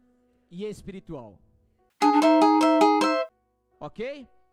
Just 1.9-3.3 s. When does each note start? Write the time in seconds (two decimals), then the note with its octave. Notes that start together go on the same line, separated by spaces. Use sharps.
2.01 D4 G#4
2.13 D4
2.22 D#4 C5 E5
2.41 G#4
2.61 C5 E5
2.81 G#4
3.01 C5 E5